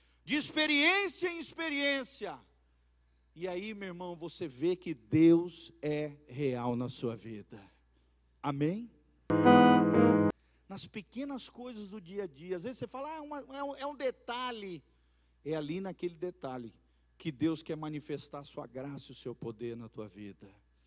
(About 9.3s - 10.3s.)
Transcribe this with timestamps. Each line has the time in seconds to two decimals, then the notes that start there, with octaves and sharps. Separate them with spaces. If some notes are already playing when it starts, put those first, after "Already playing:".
Already playing: G#2 E3 G#3 D#4
9.45 G#2 E3 G#3 B3 D#4
9.93 G#2 E3 G#3 A#3 D#4